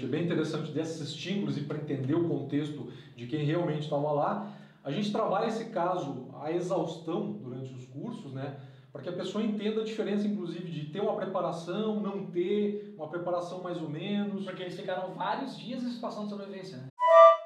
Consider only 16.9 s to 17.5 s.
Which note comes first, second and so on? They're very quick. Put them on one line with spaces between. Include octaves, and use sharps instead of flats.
B5 D#5 E5 D6